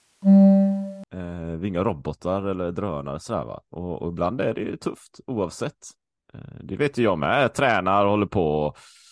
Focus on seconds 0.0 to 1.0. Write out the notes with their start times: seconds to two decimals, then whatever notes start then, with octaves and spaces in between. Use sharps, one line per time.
0.25 G3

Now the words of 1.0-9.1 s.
Eh, Vi är inga robotar eller drönare så här va. Och, och ibland är det ju tufft oavsett. Eh, Det vet ju jag med, jag tränar och håller på.